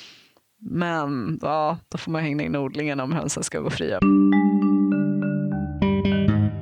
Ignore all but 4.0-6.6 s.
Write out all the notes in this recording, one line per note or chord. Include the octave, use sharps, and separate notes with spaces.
G3 D4
G#3
D4
D3
D3
D#2
G2 G3
G3
D#3
G#2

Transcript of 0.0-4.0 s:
Men ja, då får man hänga in odlingarna om hönsen ska gå fria.